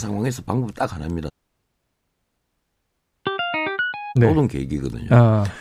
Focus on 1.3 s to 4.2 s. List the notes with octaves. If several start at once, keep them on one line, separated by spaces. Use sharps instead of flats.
G4
F5
D#4
G4
F#6
G#5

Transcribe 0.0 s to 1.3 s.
상황에서 방법 딱 하나입니다.